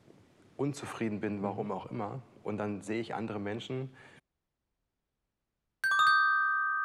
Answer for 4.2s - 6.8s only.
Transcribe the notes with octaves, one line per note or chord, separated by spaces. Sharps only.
G6
D6
D#6
G6